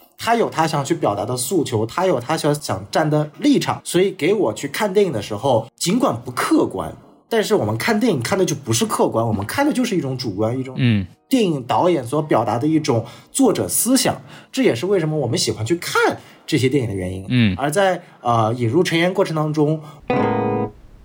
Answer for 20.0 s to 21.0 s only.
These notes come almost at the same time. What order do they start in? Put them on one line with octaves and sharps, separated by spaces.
B3 C#3 G#3 A2 A#3